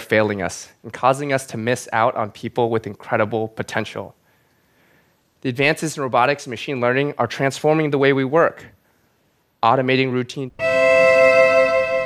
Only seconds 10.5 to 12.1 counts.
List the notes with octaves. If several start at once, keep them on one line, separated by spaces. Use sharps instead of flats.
C5 E5